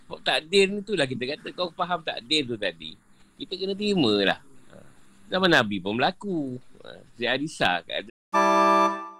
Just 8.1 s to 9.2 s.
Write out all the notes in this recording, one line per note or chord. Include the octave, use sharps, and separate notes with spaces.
G3 E4 A5 D6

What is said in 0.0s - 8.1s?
Takdir ni tu lah kita kata. Kau faham takdir tu tadi. Kita kena terima lah. Zaman Nabi pun berlaku. Si Arisa,